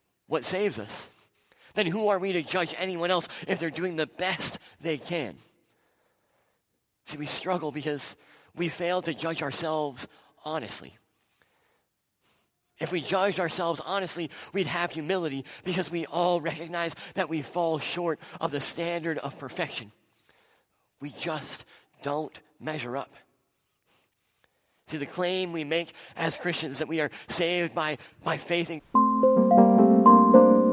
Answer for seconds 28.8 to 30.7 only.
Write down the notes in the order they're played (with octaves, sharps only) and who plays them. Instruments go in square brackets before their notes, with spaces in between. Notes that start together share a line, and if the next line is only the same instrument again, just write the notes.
[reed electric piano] A3 C4 [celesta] C6
[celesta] C5
[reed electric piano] G3 A#3
[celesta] F5
[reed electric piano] G3 A#3
[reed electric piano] A3 C4 [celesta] G4
[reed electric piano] A#3 D4 [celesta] C6
[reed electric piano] A#3 D4 [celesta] C5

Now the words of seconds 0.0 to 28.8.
what saves us, then who are we to judge anyone else if they're doing the best they can? See, we struggle because we fail to judge ourselves honestly. If we judged ourselves honestly, we'd have humility because we all recognize that we fall short of the standard of perfection. We just don't measure up. See, the claim we make as Christians that we are saved by, by faith in